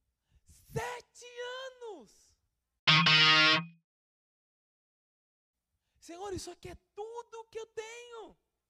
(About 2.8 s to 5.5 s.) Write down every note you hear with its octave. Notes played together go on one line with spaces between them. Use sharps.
D#3
D#3